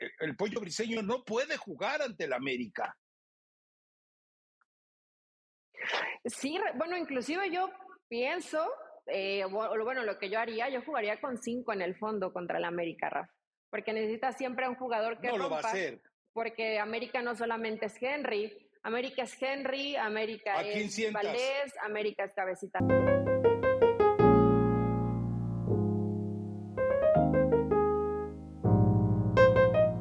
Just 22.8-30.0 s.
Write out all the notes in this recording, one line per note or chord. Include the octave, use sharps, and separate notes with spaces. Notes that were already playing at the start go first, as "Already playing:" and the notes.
Already playing: G#2 F3 C4
C5
C5
C#5
C5
A#4
C5
A#4
G#4
A#1 A#2 G#3 C#4 G#4
G#2 F3 G#3
C5
C#5
D#5
D#2 D#3 G#3 C4 D#4 F5
C5
A#4
G#4
A#1 G#2 G3
C5
C5
D#5